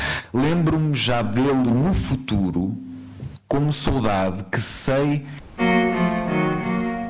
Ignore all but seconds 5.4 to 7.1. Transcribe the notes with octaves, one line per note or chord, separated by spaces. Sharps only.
F#3 A#3
F3 A3
D#3 F#3
F#3 A#3